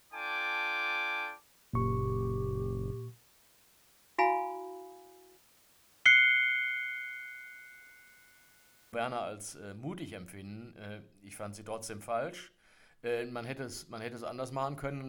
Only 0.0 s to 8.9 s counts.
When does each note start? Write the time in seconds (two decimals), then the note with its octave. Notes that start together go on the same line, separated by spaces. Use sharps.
0.13 D4 F4 A4 G5 G#5 D6
1.73 F#1 A#2 G4 C#6
4.18 E4 F#4 F5 G#5 B5
6.06 F#6 C7 C#7 G7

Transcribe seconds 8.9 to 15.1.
Werner als äh, mutig empfinden. Äh, ich fand sie trotzdem falsch. Äh, man, hätte es, man hätte es anders machen können.